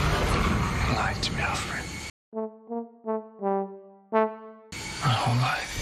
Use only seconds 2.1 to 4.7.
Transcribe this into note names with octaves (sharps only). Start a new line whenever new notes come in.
A3
A#3
A3
G3
A3